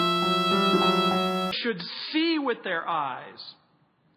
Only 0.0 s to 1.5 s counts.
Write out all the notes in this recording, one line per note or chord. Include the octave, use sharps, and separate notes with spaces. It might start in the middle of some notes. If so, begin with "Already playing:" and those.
Already playing: F3 E5
F#3
G3
F3
F#3
F#3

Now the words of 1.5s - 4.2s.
should see with their eyes